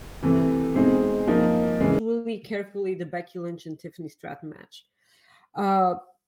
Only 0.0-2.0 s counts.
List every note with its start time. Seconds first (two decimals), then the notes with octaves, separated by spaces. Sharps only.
0.22 C3 E3 A3
0.75 B2 G#3 C4 D#4
1.27 F3 A#3 D#4
1.81 C#3 E3 G#3